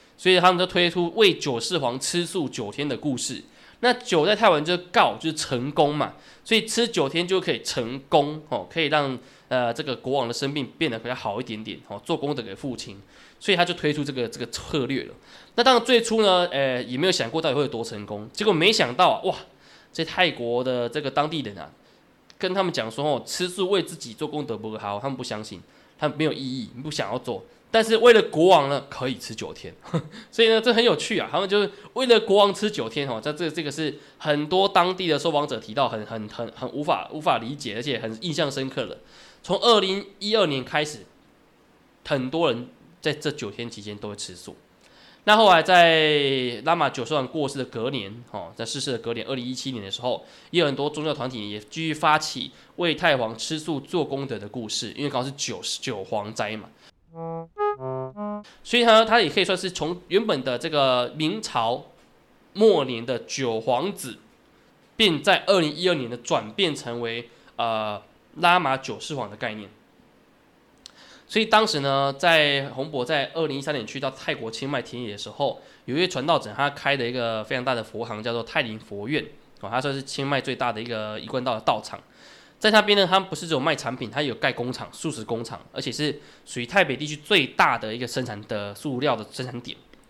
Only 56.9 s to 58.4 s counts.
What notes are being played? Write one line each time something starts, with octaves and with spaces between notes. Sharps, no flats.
E3
G#4
C3
G#3